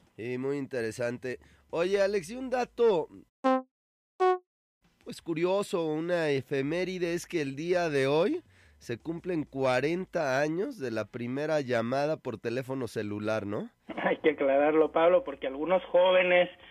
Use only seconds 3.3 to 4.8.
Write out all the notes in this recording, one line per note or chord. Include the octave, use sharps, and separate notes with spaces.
C4
F#4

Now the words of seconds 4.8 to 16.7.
pues curioso, una efeméride es que el día de hoy se cumplen 40 años de la primera llamada por teléfono celular, ¿no? Hay que aclararlo, Pablo, porque algunos jóvenes